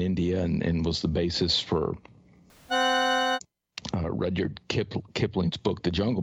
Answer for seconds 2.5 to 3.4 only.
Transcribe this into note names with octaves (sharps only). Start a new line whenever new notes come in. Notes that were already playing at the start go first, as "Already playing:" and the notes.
C4 F#5 F#6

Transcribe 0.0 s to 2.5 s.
India and, and was the basis for